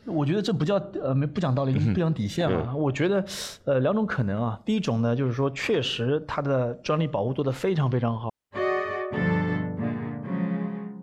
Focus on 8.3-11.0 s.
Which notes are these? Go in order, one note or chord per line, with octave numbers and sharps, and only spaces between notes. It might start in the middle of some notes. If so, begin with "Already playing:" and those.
F#4 G#4 D5 D#5
D2 G2 B2 F3 D4 A4
A#2 D3 G#3
C#3 F3 F#3 G#3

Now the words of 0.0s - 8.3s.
我觉得这不叫呃没不讲道理，不讲底线嘛。我觉得呃两种可能啊。第一种呢，就是说确实它的专利保护做得非常非常好。